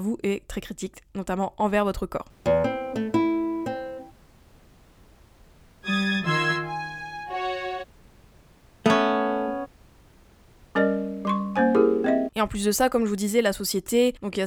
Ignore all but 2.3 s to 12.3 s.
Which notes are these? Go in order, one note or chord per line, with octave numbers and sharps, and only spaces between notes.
E2
C4
A3
E4
C4
G3 D#6 G#6 A6
D#3 F4 C6 E6 G#6
G#5
F#4 C#5
A3 B3 C#4
G3 C#4 A#4 D5 D#5
G3 C6 C#6
A#3 C#4 C5 G#5
E4 G4 G#4 A#4
C4 D#5 E5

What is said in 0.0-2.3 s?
vous et très critique notamment envers votre corps.